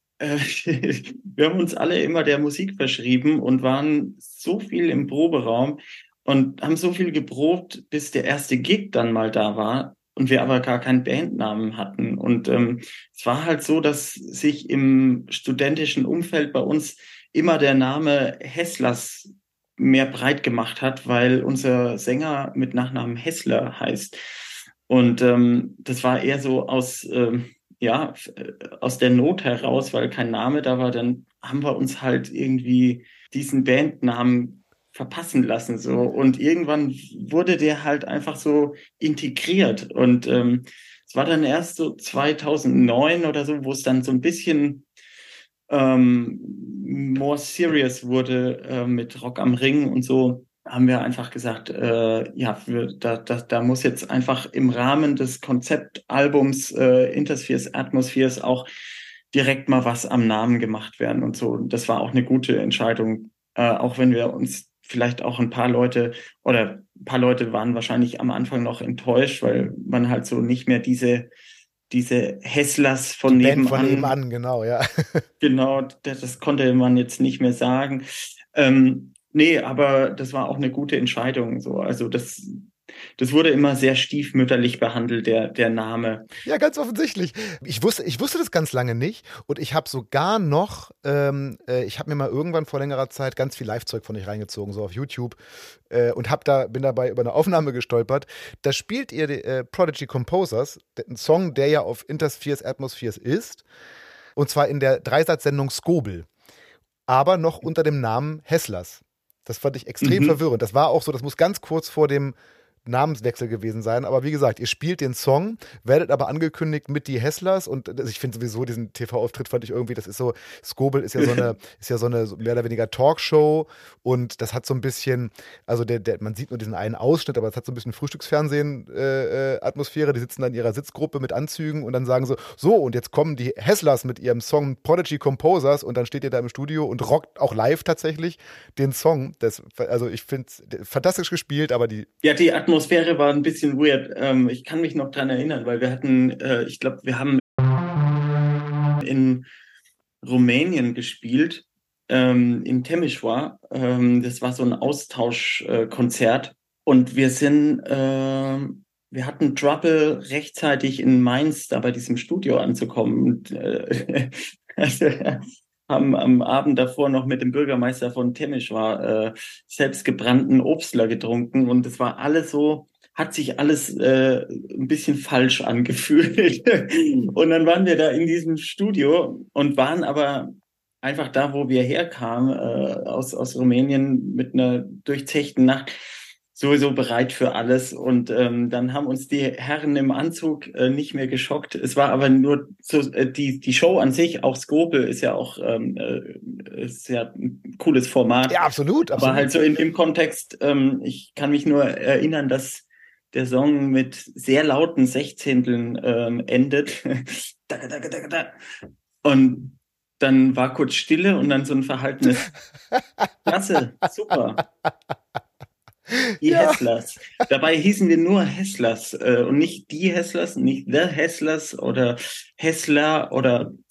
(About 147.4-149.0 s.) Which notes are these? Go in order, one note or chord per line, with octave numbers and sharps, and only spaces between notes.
C3
F3
D3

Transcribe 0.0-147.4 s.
äh, wir haben uns alle immer der Musik verschrieben und waren so viel im Proberaum und haben so viel geprobt, bis der erste Gig dann mal da war und wir aber gar keinen Bandnamen hatten. Und ähm, es war halt so, dass sich im studentischen Umfeld bei uns immer der Name Hesslers mehr breit gemacht hat, weil unser Sänger mit Nachnamen Hessler heißt. Und ähm, das war eher so aus, ähm, ja, aus der Not heraus, weil kein Name da war, dann haben wir uns halt irgendwie diesen Bandnamen verpassen lassen so und irgendwann wurde der halt einfach so integriert und ähm, es war dann erst so 2009 oder so, wo es dann so ein bisschen ähm, more serious wurde äh, mit Rock am Ring und so haben wir einfach gesagt, äh, ja, wir, da, da, da muss jetzt einfach im Rahmen des Konzeptalbums äh, Interspheres, Atmospheres auch direkt mal was am Namen gemacht werden und so. Und das war auch eine gute Entscheidung, äh, auch wenn wir uns vielleicht auch ein paar Leute oder ein paar Leute waren wahrscheinlich am Anfang noch enttäuscht, weil man halt so nicht mehr diese diese Hesslers von Die nebenan. von nebenan, genau, ja. genau, das, das, konnte man jetzt nicht mehr sagen. Ähm, nee, aber das war auch eine gute Entscheidung. So, also das das wurde immer sehr stiefmütterlich behandelt, der, der Name. Ja, ganz offensichtlich. Ich wusste, ich wusste das ganz lange nicht und ich habe sogar noch, ähm, äh, ich habe mir mal irgendwann vor längerer Zeit ganz viel Live-Zeug von euch reingezogen, so auf YouTube äh, und hab da, bin dabei über eine Aufnahme gestolpert. Da spielt ihr äh, Prodigy Composers, ein Song, der ja auf Interspheres Atmospheres ist und zwar in der Dreisatzsendung Skobel, aber noch unter dem Namen Hesslers. Das fand ich extrem mhm. verwirrend. Das war auch so, das muss ganz kurz vor dem Namenswechsel gewesen sein. Aber wie gesagt, ihr spielt den Song, werdet aber angekündigt mit die Hesslers und ich finde sowieso diesen TV-Auftritt fand ich irgendwie, das ist so, Skobel ist ja so eine, ist ja so eine mehr oder weniger Talkshow und das hat so ein bisschen, also der, der, man sieht nur diesen einen Ausschnitt, aber es hat so ein bisschen Frühstücksfernsehen-Atmosphäre. Äh, die sitzen dann in ihrer Sitzgruppe mit Anzügen und dann sagen so, so und jetzt kommen die Hesslers mit ihrem Song Prodigy Composers und dann steht ihr da im Studio und rockt auch live tatsächlich den Song. Das, also ich finde es fantastisch gespielt, aber die. Ja, die Atmosphäre Atmosphäre war ein bisschen weird. Ähm, ich kann mich noch dran erinnern, weil wir hatten, äh, ich glaube, wir haben